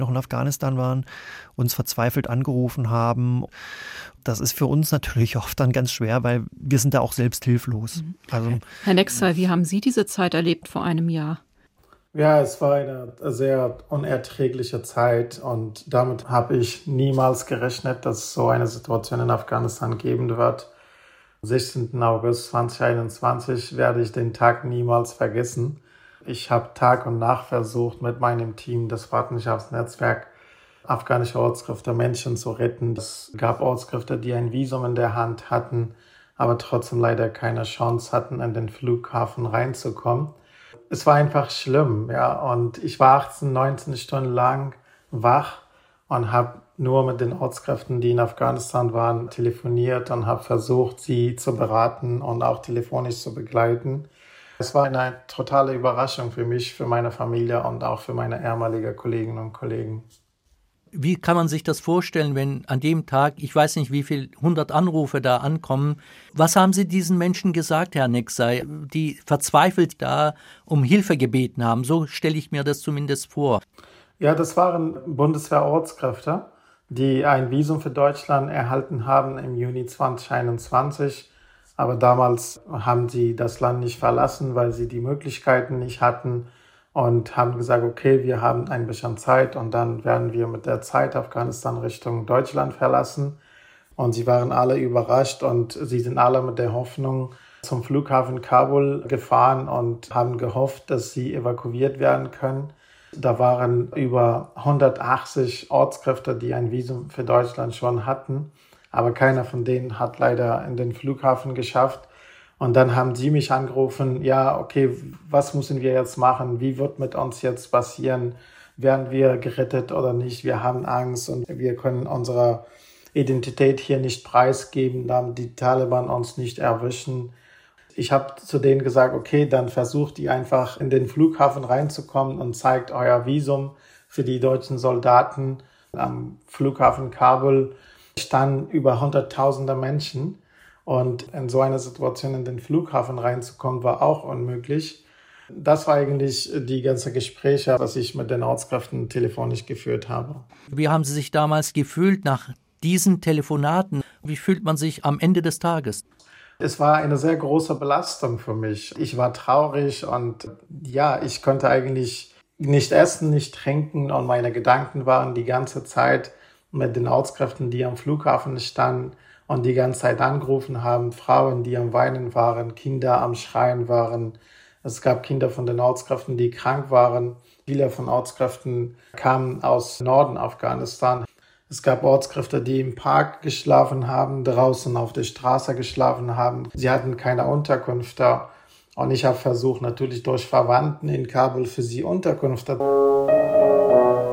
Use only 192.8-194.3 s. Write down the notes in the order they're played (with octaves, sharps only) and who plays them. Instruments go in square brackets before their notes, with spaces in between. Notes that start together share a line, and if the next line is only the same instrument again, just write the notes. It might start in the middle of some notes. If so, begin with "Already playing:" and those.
Already playing: [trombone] C#3
[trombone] D3 [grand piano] D#5
[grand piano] D#5
[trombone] C#3 [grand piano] D5
[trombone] B2 [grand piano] D#5